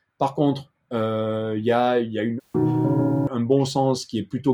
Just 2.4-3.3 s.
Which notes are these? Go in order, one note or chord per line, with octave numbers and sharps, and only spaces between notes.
B2 D#3
C#3
C#3